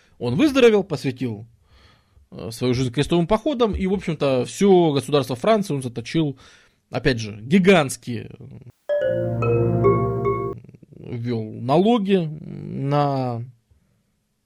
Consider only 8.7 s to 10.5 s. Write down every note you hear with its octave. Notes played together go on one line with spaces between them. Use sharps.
D5
C2 A#2 F3 A#3 C5
A#4
G4
G4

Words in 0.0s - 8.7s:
Он выздоровел, посвятил э, свою жизнь крестовым походам, и, в общем-то, все государство Франции он заточил опять же, гигантские